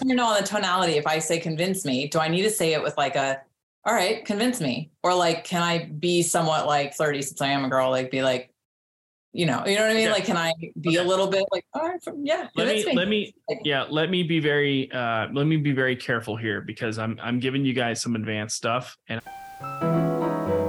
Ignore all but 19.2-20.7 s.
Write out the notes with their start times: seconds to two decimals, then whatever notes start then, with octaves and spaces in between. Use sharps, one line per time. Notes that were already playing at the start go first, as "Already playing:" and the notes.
19.26 G5
19.60 C#3 E6
19.81 E3 G#3 B3 E4
19.92 C#4 E4 F4 F#5
20.20 C#4 D#4 E4 A#5 B5
20.46 F#2 F#3 B4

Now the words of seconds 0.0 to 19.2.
know on the tonality. If I say convince me, do I need to say it with like a all right, convince me. Or like, can I be somewhat like 30 since I am a girl? Like, be like, you know, you know what I mean? Yeah. Like, can I be okay. a little bit like, all right, from, yeah. Let me, me, let me, yeah, let me be very, uh, let me be very careful here because I'm, I'm giving you guys some advanced stuff and